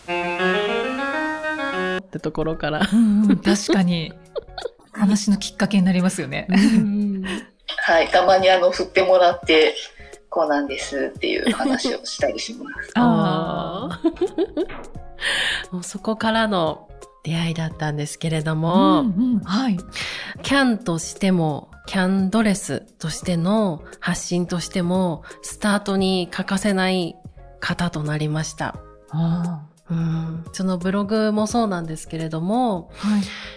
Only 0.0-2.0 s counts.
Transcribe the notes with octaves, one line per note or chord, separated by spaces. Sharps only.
F3
F3
F#3
G#3
A#3
C4
C#4
D#4
D#4
C#4
F#3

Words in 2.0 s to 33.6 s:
ってところから。うんうん、確かに。話のきっかけになりますよね。うんはい、たまにあの、振ってもらって、こうなんですっていう話をしたりします。ああ。もうそこからの出会いだったんですけれども、うんうんはい。キャンとしても、キャンドレスとしての発信としても、スタートに欠かせない方となりました。あうん、そのブログもそうなんですけれども、あはい。